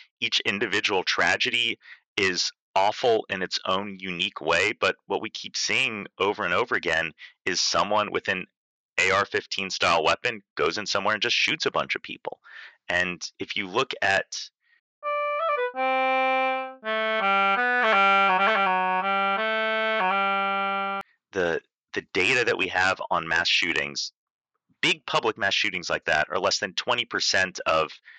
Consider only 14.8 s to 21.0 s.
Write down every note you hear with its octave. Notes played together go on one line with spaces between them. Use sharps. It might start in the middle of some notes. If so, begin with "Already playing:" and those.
D5
E5
D5
B4
C4
A3
G3
B3
A3
G3
F#3
G3
A3
G3
F#3
G3
A3
F#3
G3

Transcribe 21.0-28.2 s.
the the data that we have on mass shootings, big public mass shootings like that are less than 20% of